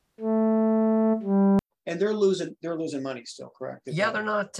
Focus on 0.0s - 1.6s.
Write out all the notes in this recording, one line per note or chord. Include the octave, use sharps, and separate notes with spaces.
A3
G3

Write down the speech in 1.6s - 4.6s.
And they're losing. They're losing money still, correct? Yeah, they're not.